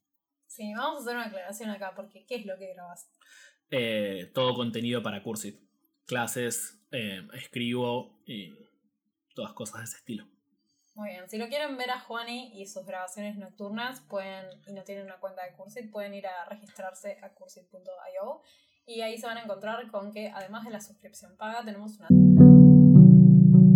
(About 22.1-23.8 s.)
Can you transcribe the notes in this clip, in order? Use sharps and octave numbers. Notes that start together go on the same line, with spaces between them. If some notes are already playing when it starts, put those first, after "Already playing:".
Already playing: F2 D3 F#3 B3
F2 D3 F#3 B3
C3 D#3 F#3
C3 D#3 F#3